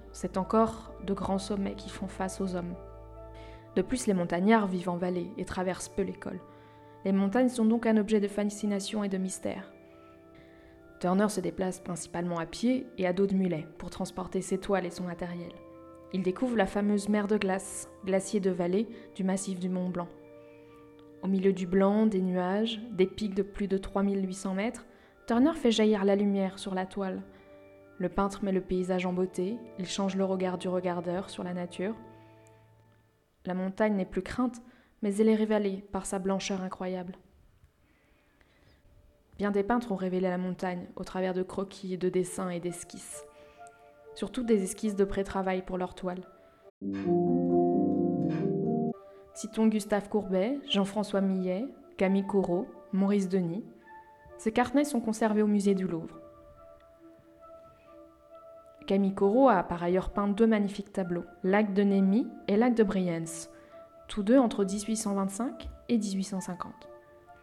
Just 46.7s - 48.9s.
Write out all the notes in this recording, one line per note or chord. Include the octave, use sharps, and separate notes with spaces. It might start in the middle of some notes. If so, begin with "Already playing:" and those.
G2
F3
C4
F4
G2
F3
D#3
G3
A#3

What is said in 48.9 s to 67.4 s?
Citons Gustave Courbet, Jean-François Millet, Camille Corot, Maurice Denis. Ces carnets sont conservés au musée du Louvre. Camille Corot a par ailleurs peint deux magnifiques tableaux, Lac de Némy et Lac de Brienz, tous deux entre 1825 et 1850.